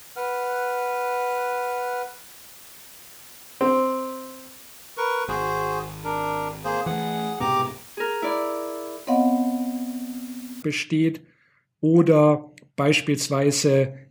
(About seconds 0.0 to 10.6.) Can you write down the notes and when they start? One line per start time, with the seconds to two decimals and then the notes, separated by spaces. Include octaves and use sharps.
0.16 B4 F#5 F6
3.61 C4
4.97 A#4 B4 C#6
5.29 G#1 F#4 G#4 C5
6.04 D4 A#4
6.64 A#3 G#4 C5
6.86 E3 A3 G#4 F#5
7.40 C2 G#2 B2 G4 A#5 D6
7.97 G#4 A#4
8.22 E4 D5
9.07 B3 C4 C#5 D#5 F5 F#5